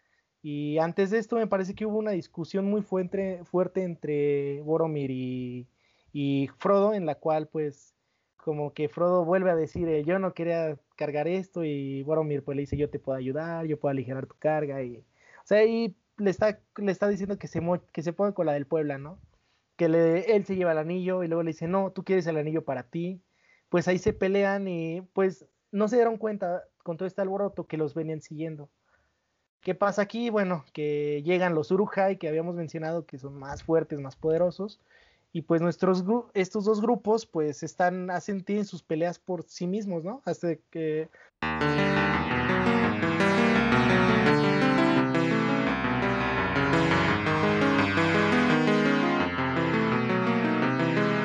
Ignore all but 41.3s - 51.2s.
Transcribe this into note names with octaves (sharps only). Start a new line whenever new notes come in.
D#2
D3
G3
D#2
E2
B2
F#3
A#3
G#2
E3
G3
A#3
C#2
B2
F#3
A3
D3
G3
C4
E4
C3
E3
A3
C#4
C2
B2
G3
C2
F#2
C#3
E3
F#2
G#2
D#3
G#3
C#4
G2
E3
G#3
B3
D#3
G#3
C#4
F4
F2
C3
E3
A3
B2
F#3
A#3
D#4
C3
E3
G#3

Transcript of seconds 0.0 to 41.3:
Y antes de esto me parece que hubo una discusión muy fuerte, fuerte entre Boromir y, y Frodo, en la cual pues como que Frodo vuelve a decir, eh, yo no quería cargar esto y Boromir pues le dice, yo te puedo ayudar, yo puedo aligerar tu carga y, o sea, ahí le está, le está diciendo que se, que se ponga con la del Puebla, ¿no? Que él se lleva el anillo y luego le dice, no, tú quieres el anillo para ti. Pues ahí se pelean y pues no se dieron cuenta con todo este alboroto que los venían siguiendo. ¿Qué pasa aquí? Bueno, que llegan los Urujai, que habíamos mencionado que son más fuertes, más poderosos, y pues nuestros estos dos grupos pues están hacen tienen sus peleas por sí mismos no hasta que